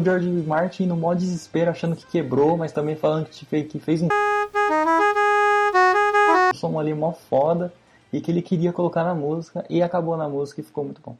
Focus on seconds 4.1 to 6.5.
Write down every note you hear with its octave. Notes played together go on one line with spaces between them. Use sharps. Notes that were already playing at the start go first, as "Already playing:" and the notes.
Already playing: G#4
G#4
D#4
E4
G#4
G#4
F#4
G#4
G#4
E4
F#4